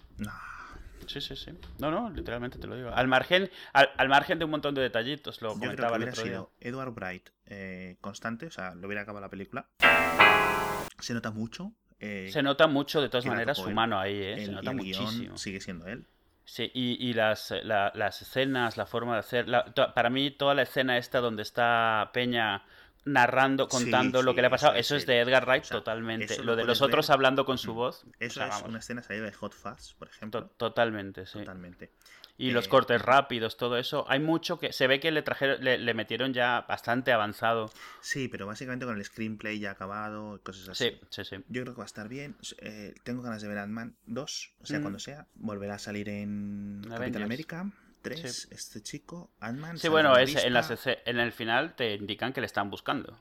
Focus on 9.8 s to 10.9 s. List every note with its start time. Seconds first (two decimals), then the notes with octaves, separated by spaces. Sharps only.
9.82 E2 A#3 C4 E4 C5 F5
10.19 G#2 D3 F#3 E4 G4 G#4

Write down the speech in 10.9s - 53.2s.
Se nota mucho. Eh, Se nota mucho, de todas maneras, su él. mano ahí, ¿eh? el- Se y nota el muchísimo. sigue siendo él. Sí, y, y las, la- las escenas, la forma de hacer. la- to- para mí, toda la escena esta donde está Peña narrando, contando Sí, lo sí, que le ha pasado. eso es de Edgar Wright o sea, totalmente. Lo lo de los otros hablando con su voz. Eso o sea, es vamos, una escena salida de Hot Fuzz, por ejemplo. to- totalmente, sí. Totalmente. Y los Eh, cortes rápidos, todo eso. Hay mucho que se ve que le trajeron, le, le metieron ya bastante avanzado. Sí, pero básicamente con el screenplay ya acabado, cosas así. Sí, sí, sí. Yo creo que va a estar bien. Eh, tengo ganas de ver Ant-Man 2, o sea, Mm. cuando sea. Volverá a salir en Avengers. Capitán América 3, Sí. este chico, Ant-Man. Sí, bueno, es, en, en el final te indican que le están buscando.